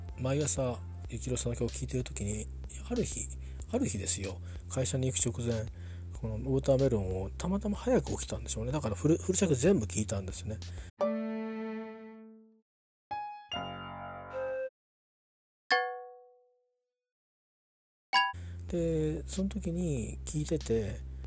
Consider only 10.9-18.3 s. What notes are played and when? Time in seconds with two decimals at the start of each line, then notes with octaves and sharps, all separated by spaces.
11.01 A3 D5
13.11 G#5
13.52 F#1 F5 F7
14.32 C5
15.71 B4 F#5 C#6 G#6 A6
18.13 G5 B5 G#6 F7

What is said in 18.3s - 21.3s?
でその時に聞いてて